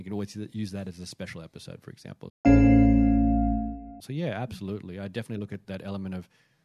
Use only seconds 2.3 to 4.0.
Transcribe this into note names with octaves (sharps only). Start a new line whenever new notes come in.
A1 A3 C#4 F5